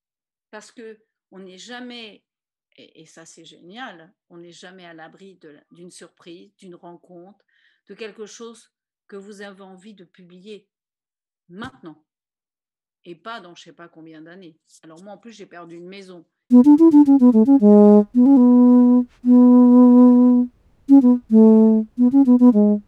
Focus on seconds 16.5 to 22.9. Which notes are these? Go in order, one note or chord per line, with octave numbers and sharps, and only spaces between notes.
B3
D4
E4
D4
C#4
B3
A3
C#4
G#3
B3
C#4
B3
B3
C#4
B3
A3
B3
C#4
B3
B3
G#3